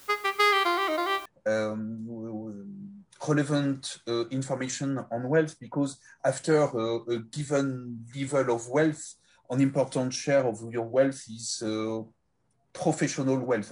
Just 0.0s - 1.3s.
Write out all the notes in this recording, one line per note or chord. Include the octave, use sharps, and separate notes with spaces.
G#4
G4
G#4
G4
F4
G4
D#4
F4
G4